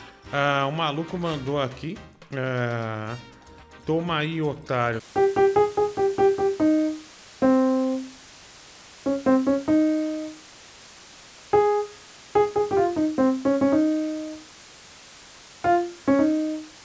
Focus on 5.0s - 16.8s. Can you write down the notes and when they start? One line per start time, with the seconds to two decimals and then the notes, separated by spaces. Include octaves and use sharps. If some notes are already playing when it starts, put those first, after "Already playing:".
5.16 G4
5.36 G4
5.56 G#4
5.77 G#4
5.97 G4
6.18 G4
6.38 G4
6.60 D#4
7.42 C4
9.06 C#4
9.26 C4
9.47 C#4
9.68 D#4
11.53 G#4
12.35 G#4
12.56 G#4
12.71 G4
12.77 F4
12.96 D#4
13.18 C4
13.45 C#4
13.61 C#4
13.72 D#4
15.64 F4
16.08 C#4
16.19 D#4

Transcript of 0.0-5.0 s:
Ah, o maluco mandou aqui. ah, toma aí, otário.